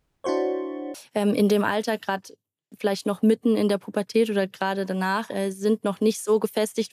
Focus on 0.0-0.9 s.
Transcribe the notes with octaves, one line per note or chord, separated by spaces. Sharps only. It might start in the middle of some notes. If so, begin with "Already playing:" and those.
D4 E4 F#4 C5 C#5